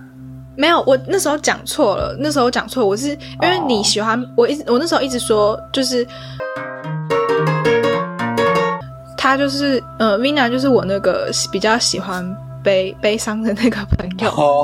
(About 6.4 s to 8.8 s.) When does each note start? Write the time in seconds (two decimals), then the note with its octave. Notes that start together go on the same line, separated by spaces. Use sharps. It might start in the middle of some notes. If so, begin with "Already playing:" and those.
Already playing: C5 D#5
6.56 C3
6.84 D#3
7.10 C3 A#4 C#5
7.29 G4 A#4
7.37 D#3
7.47 G#4 C5
7.65 A#2 A#4 C#5
7.83 A#4 C#5
7.93 F3
8.19 A#2
8.37 A#4 C#5
8.46 F3
8.55 A#4 C#5